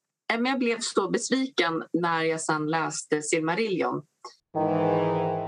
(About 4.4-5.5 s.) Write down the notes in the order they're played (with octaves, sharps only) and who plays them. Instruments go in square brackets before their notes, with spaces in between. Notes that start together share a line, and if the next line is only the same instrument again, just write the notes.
[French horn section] G#2 E3 [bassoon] D#3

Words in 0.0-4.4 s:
Eh, men Jag blev så besviken när jag sen läste Silmarillion